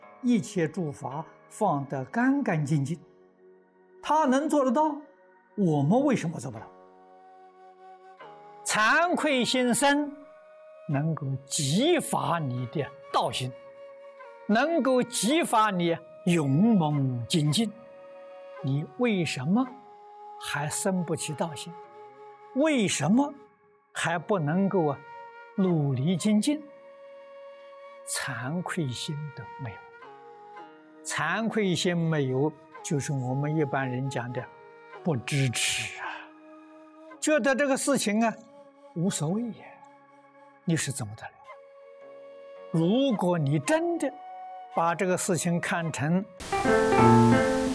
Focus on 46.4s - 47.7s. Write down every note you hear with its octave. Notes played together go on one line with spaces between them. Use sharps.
G4
A3 C4
G4
A#2 A4
A3 C4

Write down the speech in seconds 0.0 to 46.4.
一切诸法放得干干净净。他能做得到，我们为什么做不到？惭愧心生，能够激发你的道心，能够激发你勇猛精进。你为什么还生不起道心？为什么还不能够啊努力精进？惭愧心都没有，惭愧心没有。就是我们一般人讲的不支持啊，觉得这个事情啊无所谓呀，你是怎么的了？如果你真的把这个事情看成